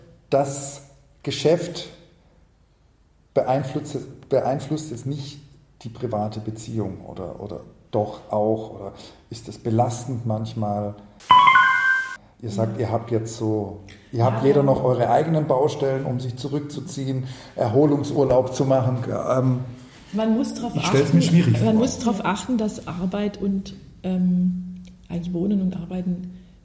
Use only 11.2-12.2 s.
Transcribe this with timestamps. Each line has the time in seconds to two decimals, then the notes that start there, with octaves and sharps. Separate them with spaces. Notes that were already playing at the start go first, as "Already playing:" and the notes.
11.31 B5
11.39 C#6
11.47 C6
11.55 F#6
11.63 G6